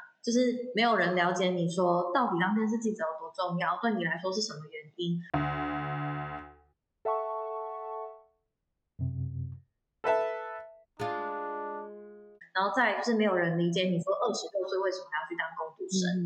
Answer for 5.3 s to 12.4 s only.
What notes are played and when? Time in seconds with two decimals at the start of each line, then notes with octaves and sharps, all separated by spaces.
5.34 D2
7.05 A4 E5 F#5 A5 C#6
8.99 F#2 C3
10.04 A4 B4 E5 A5
11.00 G#3 D4 F4